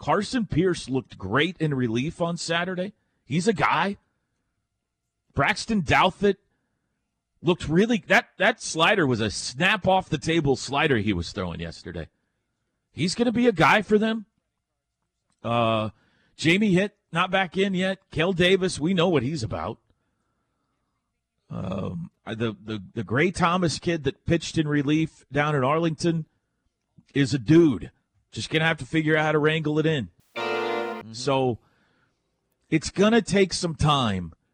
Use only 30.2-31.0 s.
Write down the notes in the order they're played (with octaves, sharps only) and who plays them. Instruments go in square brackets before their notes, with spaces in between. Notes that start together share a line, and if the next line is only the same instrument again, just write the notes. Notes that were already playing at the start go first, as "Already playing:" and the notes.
[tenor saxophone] A#2 [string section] A3 F4 [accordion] B3 A#4 [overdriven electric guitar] D5 A5